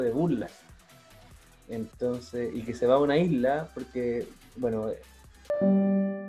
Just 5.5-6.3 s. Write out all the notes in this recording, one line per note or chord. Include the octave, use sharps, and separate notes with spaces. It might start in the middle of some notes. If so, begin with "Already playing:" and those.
Already playing: D5
G3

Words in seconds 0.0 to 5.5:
de burlas. Entonces, y que se va a una isla, porque, bueno, eh,